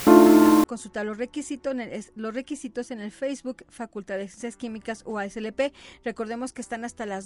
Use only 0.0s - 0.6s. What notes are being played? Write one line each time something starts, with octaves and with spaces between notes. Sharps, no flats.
A3 D4 D#4 F4
E4
D#4
E4
D#4